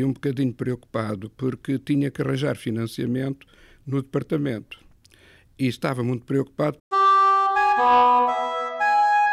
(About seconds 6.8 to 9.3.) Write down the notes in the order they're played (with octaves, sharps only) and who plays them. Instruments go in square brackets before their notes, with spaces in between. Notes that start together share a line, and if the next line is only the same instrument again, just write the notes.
[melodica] G4
G#5
B3
E5
G#5